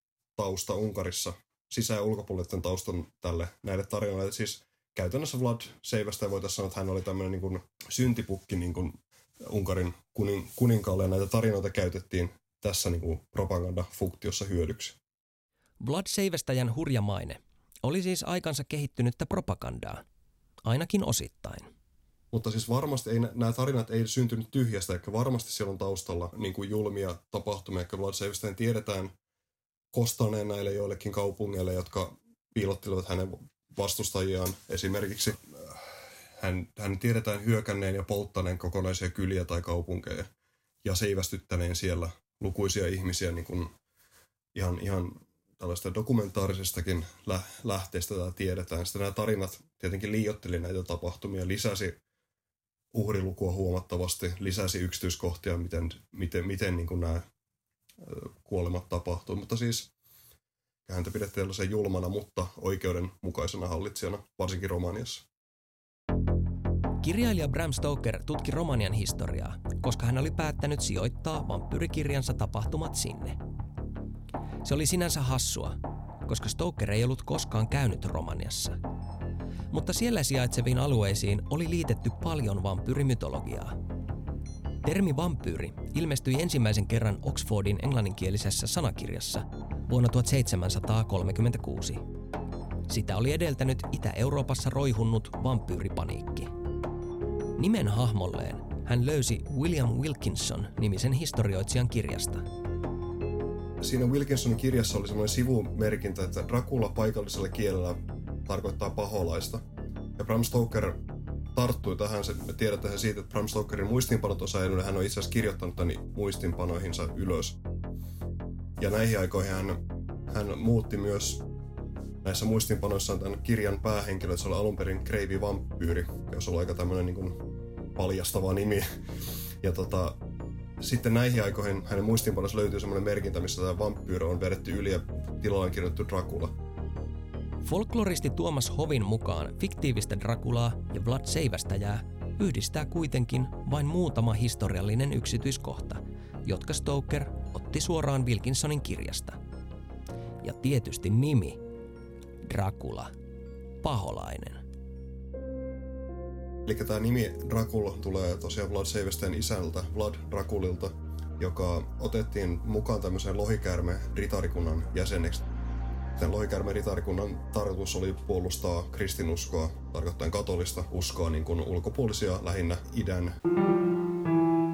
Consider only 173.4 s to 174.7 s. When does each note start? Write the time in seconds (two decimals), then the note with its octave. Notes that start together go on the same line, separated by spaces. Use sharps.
173.44 F3
173.57 G3
173.68 F3
174.25 E3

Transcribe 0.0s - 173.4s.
tausta Unkarissa, sisä- ja ulkopoliittinen taustan tälle näille tarinoille. Siis käytännössä Vlad Seivästä voitaisiin sanoa, että hän oli tämmöinen niin kuin syntipukki niin kuin Unkarin kunin, kuninkaalle ja näitä tarinoita käytettiin tässä niin kuin propagandafunktiossa hyödyksi. Vlad Seivästäjän hurja maine oli siis aikansa kehittynyttä propagandaa, ainakin osittain. Mutta siis varmasti ei, nämä tarinat ei syntynyt tyhjästä, eikä varmasti siellä on taustalla niin kuin julmia tapahtumia, jotka Vlad Seivästäjän tiedetään kostaneen näille joillekin kaupungeille, jotka piilottelevat hänen vastustajiaan. Esimerkiksi hän, hän tiedetään hyökänneen ja polttaneen kokonaisia kyliä tai kaupunkeja ja seivästyttäneen siellä lukuisia ihmisiä niin kuin ihan, ihan tällaista dokumentaarisestakin lä- lähteestä tätä tiedetään. Sitten nämä tarinat tietenkin liiotteli näitä tapahtumia, lisäsi uhrilukua huomattavasti, lisäsi yksityiskohtia, miten, miten, miten niin kuin nämä kuolemat tapahtuu. Mutta siis häntä pidettiin tällaisen julmana, mutta oikeudenmukaisena hallitsijana, varsinkin Romaniassa. Kirjailija Bram Stoker tutki Romanian historiaa, koska hän oli päättänyt sijoittaa vampyrikirjansa tapahtumat sinne. Se oli sinänsä hassua, koska Stoker ei ollut koskaan käynyt Romaniassa. Mutta siellä sijaitseviin alueisiin oli liitetty paljon vampyrimytologiaa. Termi vampyyri ilmestyi ensimmäisen kerran Oxfordin englanninkielisessä sanakirjassa vuonna 1736. Sitä oli edeltänyt Itä-Euroopassa roihunnut vampyyripaniikki. Nimen hahmolleen hän löysi William Wilkinson-nimisen historioitsijan kirjasta. Siinä Wilkinsonin kirjassa oli semmoinen sivumerkintä, että Dracula paikallisella kielellä tarkoittaa paholaista. Ja Bram Stoker tarttui tähän. Me tiedetään siitä, että Bram Stokerin muistinpanot on säilynyt. Hän on itse asiassa kirjoittanut tänne muistinpanoihinsa ylös. Ja näihin aikoihin hän, hän muutti myös näissä muistinpanoissa on tämän kirjan päähenkilö, että se oli alun perin Kreivi Vampyyri, jos on aika tämmöinen niin paljastava nimi. Ja tota, sitten näihin aikoihin hänen muistinpanossa löytyy semmoinen merkintä, missä tämä vampyyri on vedetty yli ja tilalla on kirjoitettu Dracula. Folkloristi Tuomas Hovin mukaan fiktiivistä Draculaa ja Vlad Seivästäjää yhdistää kuitenkin vain muutama historiallinen yksityiskohta, jotka Stoker otti suoraan Wilkinsonin kirjasta. Ja tietysti nimi, Dracula, paholainen. Eli tämä nimi Dracula tulee tosiaan Vlad Seivesten isältä, Vlad Draculilta, joka otettiin mukaan tämmöiseen lohikärme ritarikunnan jäseneksi. Tämän lohikärme ritarikunnan tarkoitus oli puolustaa kristinuskoa, tarkoittaen katolista uskoa niin kuin ulkopuolisia lähinnä idän,